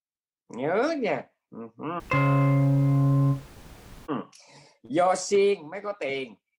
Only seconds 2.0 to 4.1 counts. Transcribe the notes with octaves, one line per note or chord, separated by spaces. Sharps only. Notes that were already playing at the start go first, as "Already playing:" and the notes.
C#3 C5